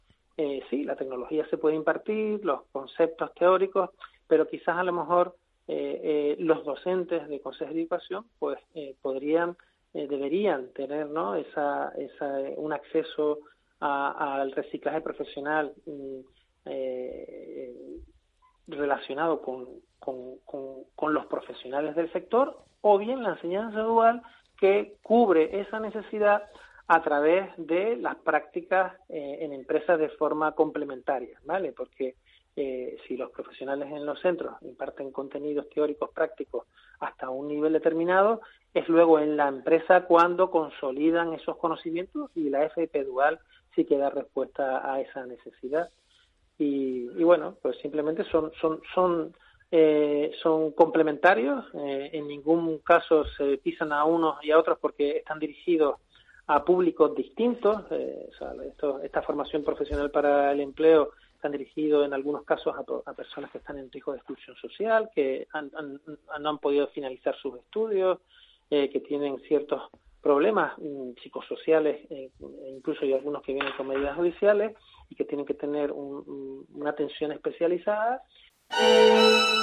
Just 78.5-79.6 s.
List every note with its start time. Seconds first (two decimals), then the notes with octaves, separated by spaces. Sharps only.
78.74 A3 A4 B4 G5 A#5 F#6
79.14 E6 F#6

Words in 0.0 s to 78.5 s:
eh, sí, la tecnología se puede impartir, los conceptos teóricos, pero quizás a lo mejor eh, eh, los docentes de consejos de educación pues eh, podrían, deberían tener ¿no? esa, esa, un acceso al reciclaje profesional mm, relacionado con, con, con, los profesionales del sector o bien la enseñanza dual que cubre esa necesidad a través de las prácticas en empresas de forma complementaria, ¿vale? Porque eh, si los profesionales en los centros imparten contenidos teóricos prácticos hasta un nivel determinado, es luego en la empresa cuando consolidan esos conocimientos y la FP Dual sí que da respuesta a esa necesidad. Y, bueno, pues simplemente son, son, son, eh, son complementarios, eh, en ningún caso se pisan a unos y a otros porque están dirigidos a públicos distintos. esta formación profesional para el empleo están dirigidos en algunos casos a, personas que están en riesgo de exclusión social, que no han podido finalizar sus estudios, eh, que tienen ciertos problemas mm, psicosociales, eh, incluso hay algunos que vienen con medidas judiciales y que tienen que tener una atención especializada